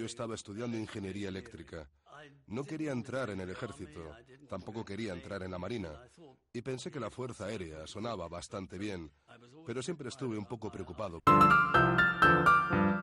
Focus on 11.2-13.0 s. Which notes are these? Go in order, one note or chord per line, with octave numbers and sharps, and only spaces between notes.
G2 D3 F3 C6 E6
E6
D6 F6
C2 C3 F3 E6 G6
F6 A6
E2 D3 F3 E6 G6
D6 F6
G2 F3